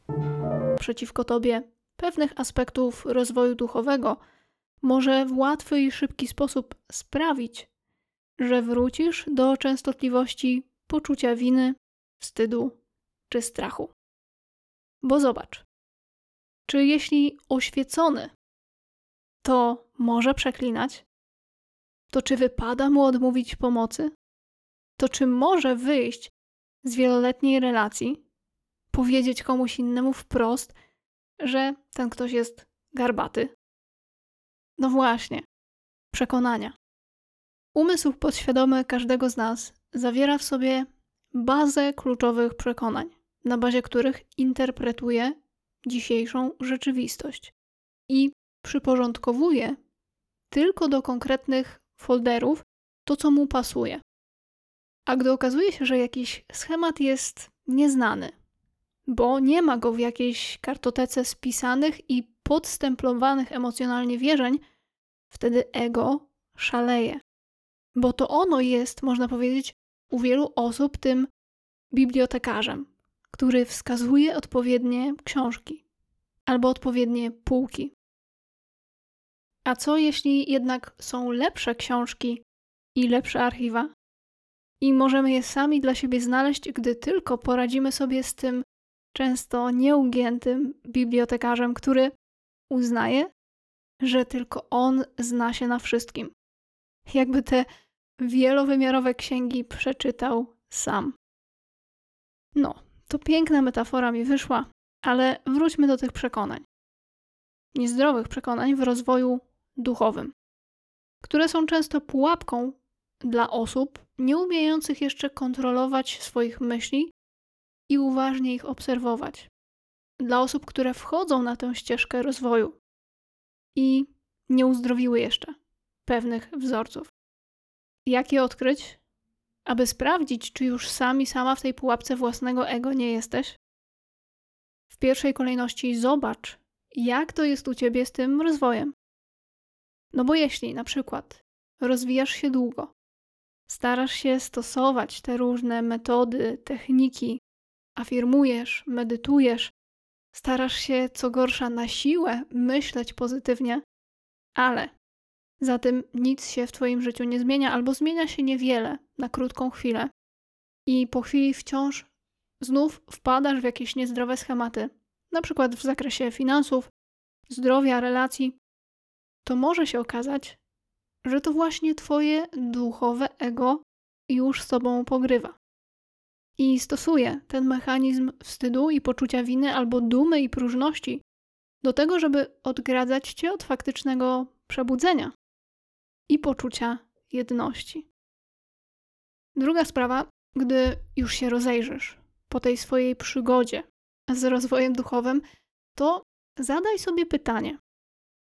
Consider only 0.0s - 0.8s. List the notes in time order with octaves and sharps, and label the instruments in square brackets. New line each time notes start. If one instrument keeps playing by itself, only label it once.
[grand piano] D3 A4
D#2 D#5
D5
C5